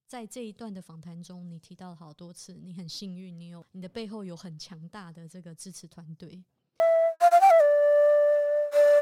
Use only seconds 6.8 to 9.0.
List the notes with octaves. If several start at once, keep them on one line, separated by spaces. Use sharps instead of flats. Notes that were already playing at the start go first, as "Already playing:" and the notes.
Already playing: E5
F5
F5
G5
E5
D5
D5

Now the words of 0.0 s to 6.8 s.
在这一段的访谈中，你提到了好多次，你很幸运，你有你的背后有很强大的这个支持团队。